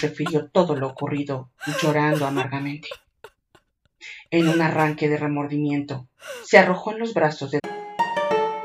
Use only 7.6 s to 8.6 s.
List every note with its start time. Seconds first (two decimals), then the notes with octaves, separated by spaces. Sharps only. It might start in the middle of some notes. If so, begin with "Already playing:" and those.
7.64 G#4
7.99 A#5
8.16 D5
8.31 A4